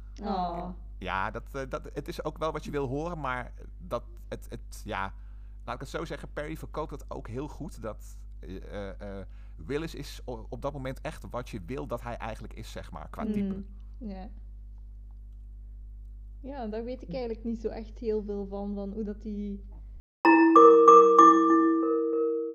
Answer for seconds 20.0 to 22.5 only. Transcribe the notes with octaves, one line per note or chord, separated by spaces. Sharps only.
E4 A#5
A#4 D6
A#4 D6
E4 D6
E4
A#4
A#4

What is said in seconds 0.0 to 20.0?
Oh. Ja, dat, eh, dat, het is ook wel wat je wil horen, maar dat het, het ja, laat ik het zo zeggen, Perry verkoopt het ook heel goed. Dat eh, eh, Willis is op dat moment echt wat je wil dat hij eigenlijk is, zeg maar, qua type. Mm. Ja. Ja, daar weet ik eigenlijk niet zo echt heel veel van, van hoe dat die...